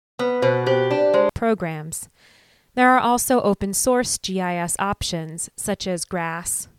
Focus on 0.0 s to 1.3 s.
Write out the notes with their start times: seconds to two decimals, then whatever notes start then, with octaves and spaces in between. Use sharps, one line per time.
0.19 B3 B4
0.42 B2 C5
0.66 G4 C5
0.91 D4
1.14 G#3 C5